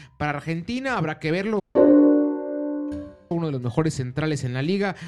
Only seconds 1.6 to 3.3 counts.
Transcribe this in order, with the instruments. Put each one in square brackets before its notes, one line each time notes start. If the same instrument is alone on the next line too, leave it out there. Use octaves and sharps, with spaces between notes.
[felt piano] D4 F#4 A#4 C5